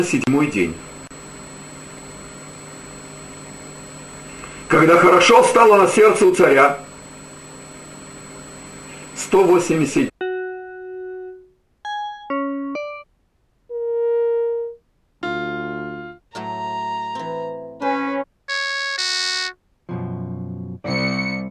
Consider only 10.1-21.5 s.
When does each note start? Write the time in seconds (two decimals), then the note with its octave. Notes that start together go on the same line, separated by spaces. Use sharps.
10.21 F#4
11.85 G#5
12.30 C#4
12.75 D5
13.72 A#4
15.23 D2 F4
16.35 A2 F#3 A3 A#5
17.15 E3 C4
17.82 C#4 B4 C5
18.49 C#5
18.98 F#4
19.89 F#2 B2 F3
20.84 C2 D5 C#7